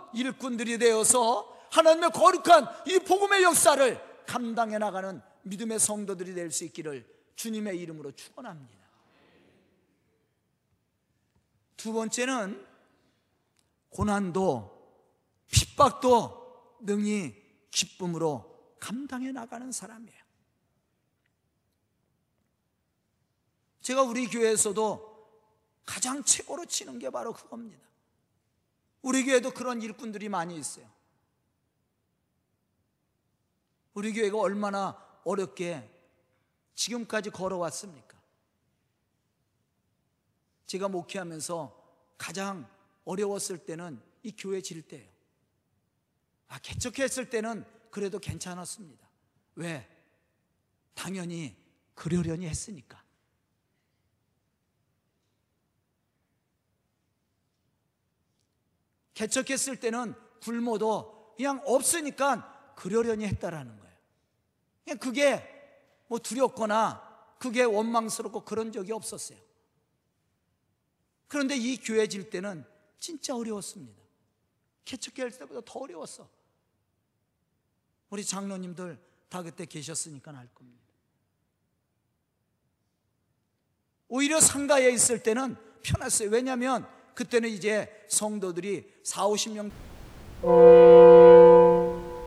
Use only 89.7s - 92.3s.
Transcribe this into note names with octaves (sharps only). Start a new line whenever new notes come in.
F3 B4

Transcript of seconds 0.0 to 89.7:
일꾼들이 되어서 하나님의 거룩한 이 복음의 역사를 감당해 나가는 믿음의 성도들이 될수 있기를 주님의 이름으로 축원합니다. 두 번째는 고난도 핍박도 능히 기쁨으로 감당해 나가는 사람이에요. 제가 우리 교회에서도 가장 최고로 치는 게 바로 그겁니다. 우리 교회도 그런 일꾼들이 많이 있어요. 우리 교회가 얼마나 어렵게 지금까지 걸어왔습니까? 제가 목회하면서 가장 어려웠을 때는 이 교회 질 때예요. 아, 개척했을 때는 그래도 괜찮았습니다. 왜? 당연히 그러려니 했으니까. 개척했을 때는 굶어도 그냥 없으니까 그러려니 했다라는 거예요. 그냥 그게 뭐 두렵거나 그게 원망스럽고 그런 적이 없었어요. 그런데 이 교회 질 때는 진짜 어려웠습니다. 개척할 때보다 더 어려웠어. 우리 장로님들 다 그때 계셨으니까 알 겁니다. 오히려 상가에 있을 때는 편했어요. 왜냐하면 그때는 이제 성도들이 4, 50명